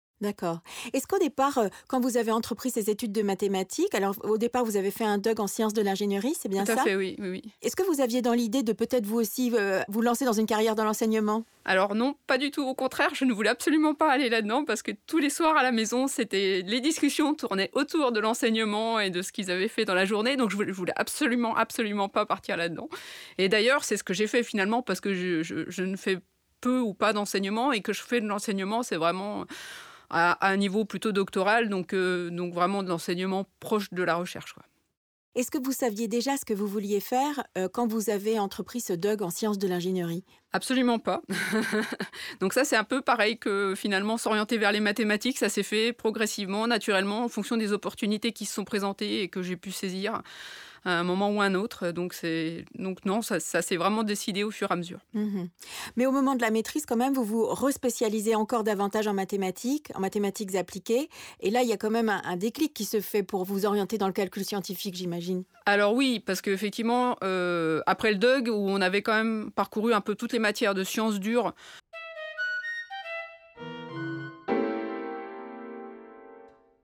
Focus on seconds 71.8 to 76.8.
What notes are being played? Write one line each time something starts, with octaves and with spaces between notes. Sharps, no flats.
E5
D#5
F#6
A#6
G5
E5
E3 B3 A#4
C#3 E3 E4 C6 F#6
A3 A#3 C4 C#4 E4 G4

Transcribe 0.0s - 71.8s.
D'accord. Est-ce qu'au départ, euh, quand vous avez entrepris ces études de mathématiques, alors au départ, vous avez fait un DUG en sciences de l'ingénierie, c'est bien ça Tout à fait, oui. oui, Est-ce que vous aviez dans l'idée de peut-être vous aussi euh, vous lancer dans une carrière dans l'enseignement? Alors non, pas du tout. Au contraire, je ne voulais absolument pas aller là-dedans parce que tous les soirs à la maison, c'était les discussions tournaient autour de l'enseignement et de ce qu'ils avaient fait dans la journée. Donc je voulais, voulais absolument, absolument pas partir là-dedans. Et d'ailleurs, c'est ce que j'ai fait finalement parce que je, je ne fais peu ou pas d'enseignement et que je fais de l'enseignement, c'est vraiment à, un niveau plutôt doctoral, donc, euh, donc vraiment de l'enseignement proche de la recherche. Est-ce que vous saviez déjà ce que vous vouliez faire euh, quand vous avez entrepris ce DUG en sciences de l'ingénierie? Absolument pas. Donc ça, c'est un peu pareil que finalement s'orienter vers les mathématiques, ça s'est fait progressivement, naturellement, en fonction des opportunités qui se sont présentées et que j'ai pu saisir à un moment ou un autre. Donc, c'est donc non, ça, ça s'est vraiment décidé au fur et à mesure. Mhm. Mais au moment de la maîtrise, quand même, vous vous respécialisez encore davantage en mathématiques, en mathématiques appliquées. Et là, il y a quand même un, déclic qui se fait pour vous orienter dans le calcul scientifique, j'imagine. Alors oui, parce qu'effectivement, euh, après le DUG, où on avait quand même parcouru un peu toutes les matières de sciences dures,